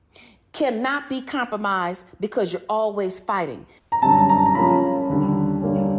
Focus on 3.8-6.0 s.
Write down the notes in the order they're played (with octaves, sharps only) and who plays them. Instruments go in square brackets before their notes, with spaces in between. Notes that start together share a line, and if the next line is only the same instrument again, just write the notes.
[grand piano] A#5
F#2 D3 G3 C4 A5
A#5
A#5
C#3 F3 A#3 C#4 F4 B5
D#2 D3 G3
D3 G3 A#3 C#4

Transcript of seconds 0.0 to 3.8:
cannot be compromised because you're always fighting.